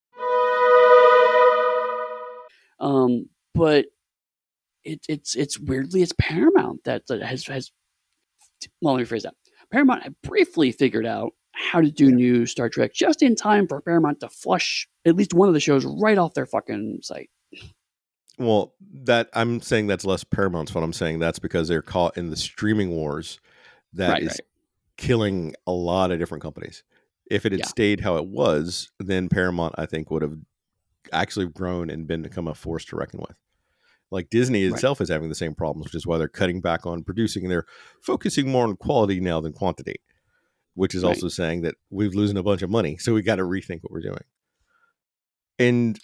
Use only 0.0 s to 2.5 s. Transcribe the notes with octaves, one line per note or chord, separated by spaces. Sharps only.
B4 D#5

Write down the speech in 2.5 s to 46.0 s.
Um, but it, it's it's weirdly it's Paramount that, that has has well let me phrase that. Paramount had briefly figured out how to do new Star Trek just in time for Paramount to flush at least one of the shows right off their fucking site. Well, that I'm saying that's less Paramount's fault. I'm saying that's because they're caught in the streaming wars that is Right, right. killing a lot of different companies. If it had Yeah. stayed how it was, then Paramount, I think, would have actually grown and been become a force to reckon with. Like Disney itself right. is having the same problems, which is why they're cutting back on producing and they're focusing more on quality now than quantity, which is right. also saying that we've losing a bunch of money. So we got to rethink what we're doing. And